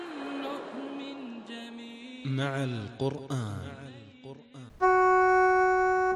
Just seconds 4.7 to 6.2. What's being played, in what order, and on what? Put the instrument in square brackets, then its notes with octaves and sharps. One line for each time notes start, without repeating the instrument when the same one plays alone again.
[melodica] F#4